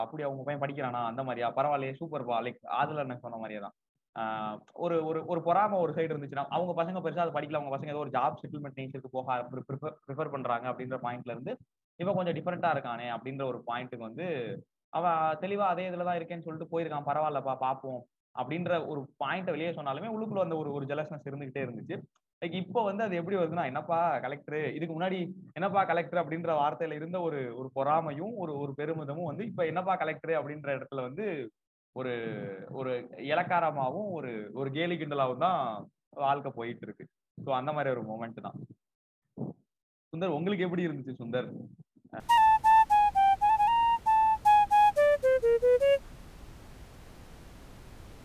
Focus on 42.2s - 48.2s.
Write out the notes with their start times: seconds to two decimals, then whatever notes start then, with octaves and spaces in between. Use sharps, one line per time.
42.29 A#5
42.38 A5
42.64 A5
42.90 G#5
43.15 G5
43.41 G#5
43.49 A5
43.58 G#5
43.68 A#5
44.06 A5
44.45 G#5
44.71 G#5
44.96 D5
45.23 C5
45.42 A#4
45.62 B4
45.80 C#5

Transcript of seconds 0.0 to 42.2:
அப்படி அவங்க பையன் படிக்கிறானா? அந்த மாதிரியா? பரவாயில்லையே சூப்பர்பா லைக் ஆதுல எனக்கு சொன்ன மாதிரியே தான். ஒரு ஒரு ஒரு பொறாம ஒரு சைடு இருந்துச்சுன்னா அவங்க பசங்க பெருசா அது படிக்கல. அவங்க பசங்க ஏதோ ஒரு ஜாப் செட்டில்மெண்ட் நேச்சருக்கு போக ப்ரிஃபர் பண்றாங்க அப்படின்ற பாயிண்ட்ல இருந்து இவன் கொஞ்சம் டிஃபரெண்டா இருக்கானே அப்படின்ற ஒரு பாயிண்ட்டுக்கு வந்து அவன் தெளிவா அதே இதுலதான் இருக்கேன்னு சொல்லிட்டு போயிருக்கான். பரவாயில்லப்பா பாப்போம் அப்படின்ற ஒரு பாயிண்ட்டை வெளியே சொன்னாலுமே உள்ளுக்குள்ள அந்த ஒரு ஒரு ஜெலஸ்னஸ் இருந்துகிட்டே இருந்துச்சு. லைக் இப்போ வந்து அது எப்படி வருதுன்னா என்னப்பா கலெக்டர் இதுக்கு முன்னாடி என்னப்பா கலெக்டர் அப்படின்ற வார்த்தையில இருந்த ஒரு ஒரு பொறாமையும் ஒரு ஒரு பெருமிதமும் வந்து இப்ப என்னப்பா கலெக்டர் அப்படின்ற இடத்துல வந்து ஒரு ஒரு இலக்காரமாவும் ஒரு ஒரு கேலி கிண்டலாவும் தான் வாழ்க்கை போயிட்டு இருக்கு ஸோ அந்த மாதிரி ஒரு மூமெண்ட் தான். சுந்தர் உங்களுக்கு எப்படி இருந்துச்சு சுந்தர்?